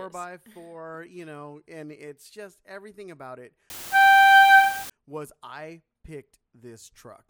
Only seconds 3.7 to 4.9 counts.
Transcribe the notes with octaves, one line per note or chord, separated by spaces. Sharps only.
G5